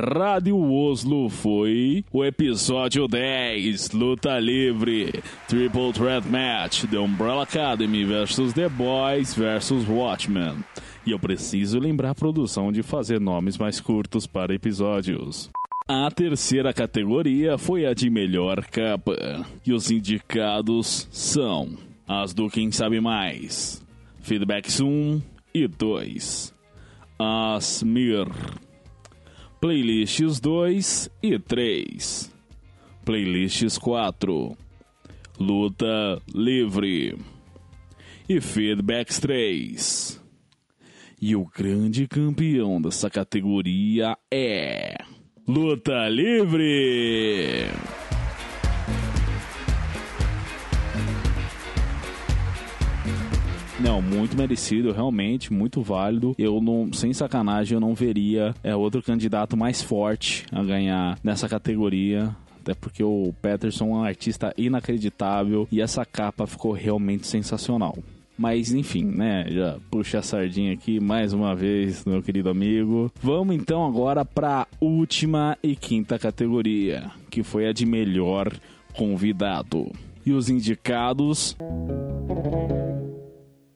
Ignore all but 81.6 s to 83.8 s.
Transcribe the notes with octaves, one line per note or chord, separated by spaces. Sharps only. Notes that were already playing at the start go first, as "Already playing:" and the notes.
Already playing: E3
E2
C#3
C#2
C#3 F#3
E3
D3
C#2 E3
C#3 E3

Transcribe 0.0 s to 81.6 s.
Rádio Oslo foi o episódio 10, Luta Livre, Triple Threat Match, The Umbrella Academy versus The Boys versus Watchmen. E eu preciso lembrar a produção de fazer nomes mais curtos para episódios. A terceira categoria foi a de melhor capa. E os indicados são as do Quem Sabe Mais, Feedbacks 1 e 2, as Mir, Playlists 2 e 3, Playlists 4, Luta Livre e Feedbacks 3. E o grande campeão dessa categoria é Luta Livre! Não, muito merecido, realmente, muito válido. Eu não, sem sacanagem, eu não veria é, outro candidato mais forte a ganhar nessa categoria. Até porque o Peterson é um artista inacreditável e essa capa ficou realmente sensacional. Mas enfim, né? Já puxei a sardinha aqui mais uma vez, meu querido amigo. Vamos então agora para a última e quinta categoria, que foi a de melhor convidado. E os indicados